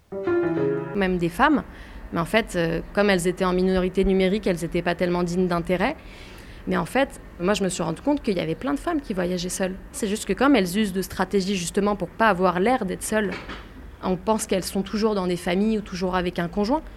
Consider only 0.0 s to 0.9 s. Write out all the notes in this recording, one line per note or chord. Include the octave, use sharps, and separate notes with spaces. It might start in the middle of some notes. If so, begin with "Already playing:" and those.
G3
F4
E3
C#3